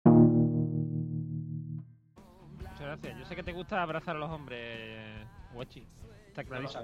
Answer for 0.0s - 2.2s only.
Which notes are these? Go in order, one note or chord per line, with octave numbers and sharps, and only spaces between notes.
D#2 A#2 D#3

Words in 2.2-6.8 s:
Muchas gracias. Yo sé que te gusta abrazar a los hombres, Guachi. Está No lo clarísimo.